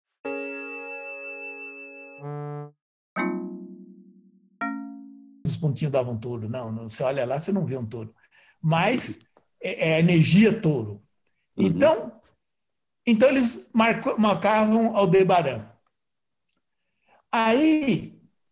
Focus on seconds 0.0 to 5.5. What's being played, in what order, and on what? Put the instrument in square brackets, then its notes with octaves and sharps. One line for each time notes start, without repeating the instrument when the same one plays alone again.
[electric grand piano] C#4 G#4 A#4 [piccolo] E7
[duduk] D3
[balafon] F#3 G3 A#3 C4 D#4 F4
A3 C#4 F5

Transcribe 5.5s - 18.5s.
os pontinhos davam um touro, não, não, você olha lá, você não vê um touro, mas é, é energia touro. Uhum. Então, então eles marcavam Aldebaran. Aí,